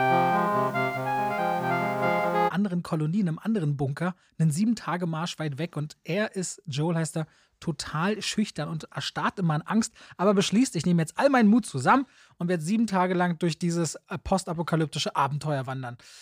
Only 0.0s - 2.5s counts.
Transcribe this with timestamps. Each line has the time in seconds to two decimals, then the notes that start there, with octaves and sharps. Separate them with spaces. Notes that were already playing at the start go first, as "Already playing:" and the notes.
Already playing: C3 G5
0.10 F3
0.32 G#3
0.54 C3
0.74 C3 F5
0.95 C3
1.06 G#5
1.17 G#3
1.30 F5
1.38 F3 G5
1.59 C3 G5
1.70 F5
1.80 G#3
2.02 F3 F5
2.23 F3
2.34 G#4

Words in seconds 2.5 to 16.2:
anderen Kolonie, in einem anderen Bunker, einen sieben Tage Marsch weit weg. Und er ist, Joel heißt er, total schüchtern und erstarrt immer in Angst, aber beschließt, ich nehme jetzt all meinen Mut zusammen und werde sieben Tage lang durch dieses äh, postapokalyptische Abenteuer wandern.